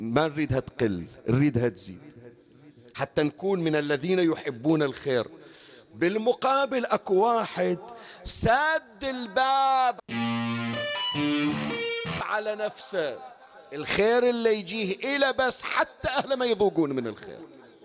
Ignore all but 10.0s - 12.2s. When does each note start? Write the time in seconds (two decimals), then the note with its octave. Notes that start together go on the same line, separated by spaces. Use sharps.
10.09 A#2
10.74 D5
10.95 B5
11.15 D3
11.50 D2
11.71 A#4
12.06 E2